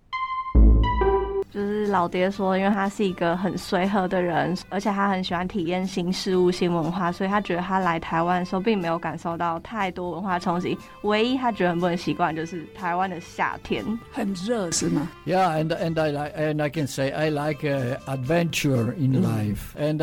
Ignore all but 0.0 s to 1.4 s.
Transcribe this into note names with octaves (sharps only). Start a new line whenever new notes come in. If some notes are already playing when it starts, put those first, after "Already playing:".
C6
A1
B5
G4